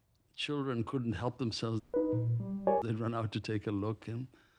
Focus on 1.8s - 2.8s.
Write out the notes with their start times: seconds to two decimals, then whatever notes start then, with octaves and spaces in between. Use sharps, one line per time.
1.94 D#4 B4
2.13 A#2
2.40 G3
2.67 G4 A#4 C#5 D5 G#5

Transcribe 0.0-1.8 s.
children couldn't help themselves.